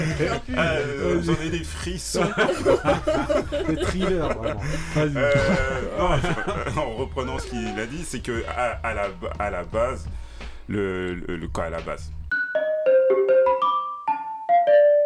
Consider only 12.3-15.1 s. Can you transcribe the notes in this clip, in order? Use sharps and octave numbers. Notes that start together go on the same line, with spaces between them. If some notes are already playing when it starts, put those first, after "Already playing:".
F#6
D#5
C5
G4
C5
B5
D6
A5
F5
D5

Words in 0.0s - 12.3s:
Euh, J'en ai des frissons. Le thriller, vraiment. Vas-y. Euh, en reprenant ce qu'il a dit, c'est que à, à la, à la base, le, le, le- quoi à la base?